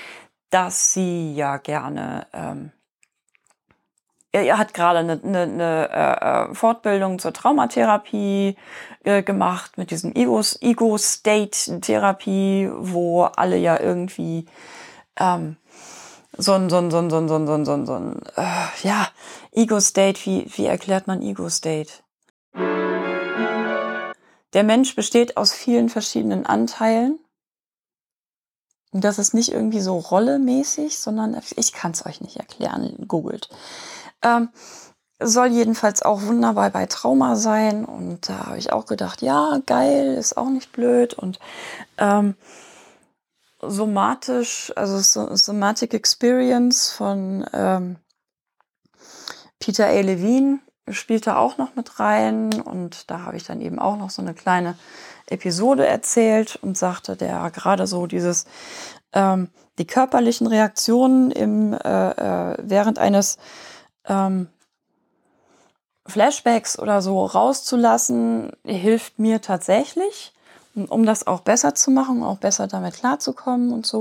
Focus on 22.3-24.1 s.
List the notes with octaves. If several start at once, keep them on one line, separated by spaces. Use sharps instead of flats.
F#3 C#4 D4 E4 F4 A4
F3 F#4 C#5 F5 G#5
F3 A3 F#5 G#5 B5
C#5 D5 F#5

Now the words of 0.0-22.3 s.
dass sie ja gerne ähm, er hat gerade eine, eine, eine äh, Fortbildung zur Traumatherapie äh, gemacht mit diesem Ego-State-Therapie, wo alle ja irgendwie ähm, so ein, so ein, so ein, so ein, so ein, so ein, so ein, so ein äh, ja, Ego-State, wie, wie erklärt man Ego-State?